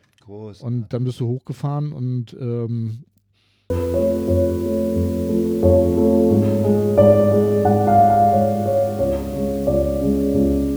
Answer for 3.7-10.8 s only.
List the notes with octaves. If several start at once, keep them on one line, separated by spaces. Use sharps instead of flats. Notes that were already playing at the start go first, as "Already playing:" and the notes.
Already playing: F2 B4
F3 A3 C#5
F2 C#5
F3 A3
F2
F3 A3
F2 C#5
F3 A3
G#2
G#3
G#2 D5
G#3
G#2 F#5
F5
G#3
F5
G#2 C#5
G#3 C#5
C#2 C#5
C#3 G#3
C#2 D5
C#3 G#3
C#2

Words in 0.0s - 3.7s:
Groß. Und dann bist du hochgefahren und ähm,